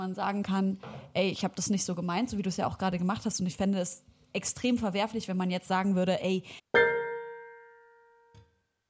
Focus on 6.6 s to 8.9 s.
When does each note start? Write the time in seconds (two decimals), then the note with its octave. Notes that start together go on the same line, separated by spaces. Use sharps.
6.74 A#4 G6 A6 C7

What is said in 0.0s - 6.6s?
man sagen kann, ey, ich habe das nicht so gemeint, so wie du es ja auch gerade gemacht hast. Und ich fände es extrem verwerflich, wenn man jetzt sagen würde, ey,